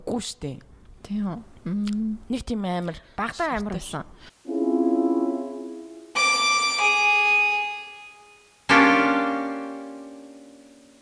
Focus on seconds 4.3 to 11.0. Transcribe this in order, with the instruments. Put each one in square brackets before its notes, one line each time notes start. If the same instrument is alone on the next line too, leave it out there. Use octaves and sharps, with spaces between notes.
[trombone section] C4 C#4 E4 F4 G#4
[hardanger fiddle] D6
G#4
[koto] A#3 C#4 D4 F4 G4